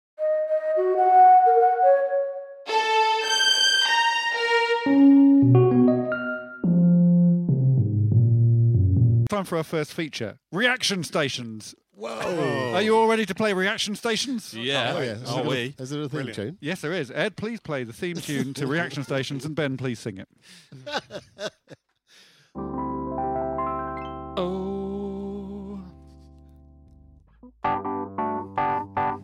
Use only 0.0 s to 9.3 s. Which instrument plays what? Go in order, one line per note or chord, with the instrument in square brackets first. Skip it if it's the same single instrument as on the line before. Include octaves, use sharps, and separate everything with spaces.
[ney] D#5
D#5
F#4
F#5
A#4
F#5
C#5
[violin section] A4
G6
A#5
A#4
[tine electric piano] C#4
B2
F#4
B3
D#5
F6
[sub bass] F3
C3
G#2
A#2
F#2
A#2